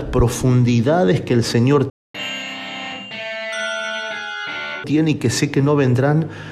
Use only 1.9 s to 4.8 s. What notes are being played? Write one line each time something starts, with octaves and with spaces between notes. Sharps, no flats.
G2 C4 F7 G7
A3
F6 F#6
G#4
D4 F#4